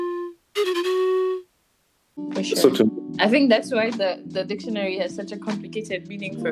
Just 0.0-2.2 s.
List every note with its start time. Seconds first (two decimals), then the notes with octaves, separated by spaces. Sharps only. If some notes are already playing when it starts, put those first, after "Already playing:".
Already playing: F4
0.56 G#4
0.65 F#4
0.74 F4
0.84 F#4